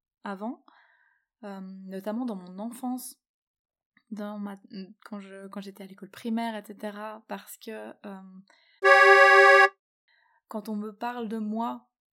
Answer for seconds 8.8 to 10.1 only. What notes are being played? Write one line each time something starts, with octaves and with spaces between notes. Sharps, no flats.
G4 C#5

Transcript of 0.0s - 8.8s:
avant, euh, notamment dans mon enfance, dans ma, quand j'étais à l'école primaire, etc. Parce que euh,